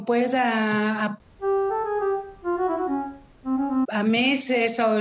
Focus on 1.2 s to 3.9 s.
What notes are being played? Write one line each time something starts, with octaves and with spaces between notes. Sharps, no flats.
G4
A4
G#4
G4
F4
F#4
E4
F#4
C#4
C4
C#4
C4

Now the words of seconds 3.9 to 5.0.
a, meses o